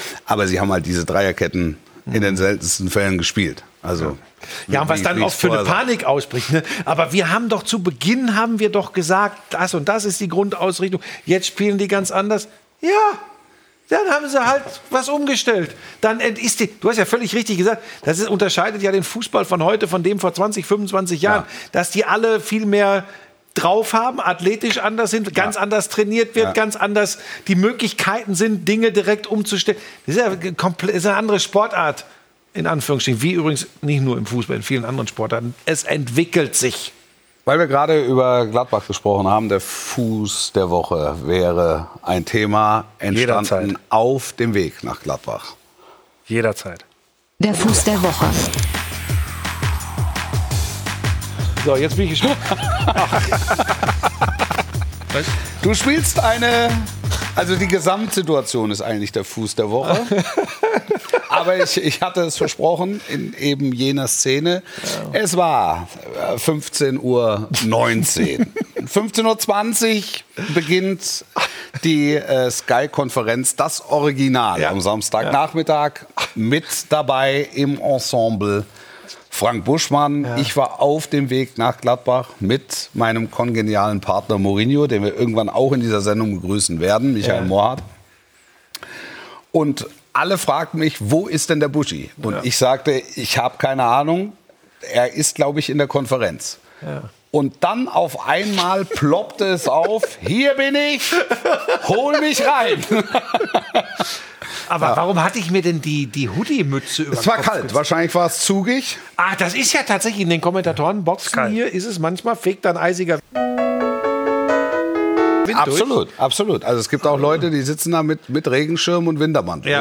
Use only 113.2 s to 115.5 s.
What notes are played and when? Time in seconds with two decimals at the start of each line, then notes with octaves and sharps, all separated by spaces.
113.35 B3 D#5 F#5
113.58 C#5 E5
113.80 A4 C#5
114.04 C#4 A4 C#5
114.26 A4 C#5
114.48 B4 D#5
114.72 E4 B4 D#5
114.95 G#4
115.17 F#4 A4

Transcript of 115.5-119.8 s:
Wind durch. Absolut, absolut. Also es gibt auch Leute, die sitzen da mit, mit Regenschirm und Wintermantel Ja.